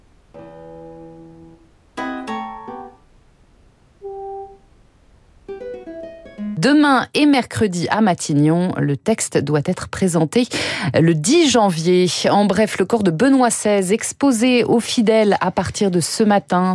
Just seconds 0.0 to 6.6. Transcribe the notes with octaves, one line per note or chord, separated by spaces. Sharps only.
E2 E3
C4 E4 G4 D#5 F#5
A3 A4 C#5 G5 A#5
B3 G4
G4
G4
B4
F#4
E4
D#5
C#5
G#3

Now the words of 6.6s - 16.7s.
demain et mercredi à Matignon. Le texte doit être présenté le 10 janvier. En bref, le corps de Benoît XVI exposé aux fidèles à partir de ce matin